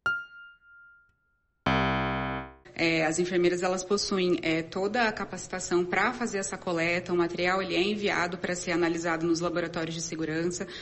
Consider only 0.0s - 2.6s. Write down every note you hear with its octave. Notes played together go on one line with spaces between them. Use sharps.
F6
C2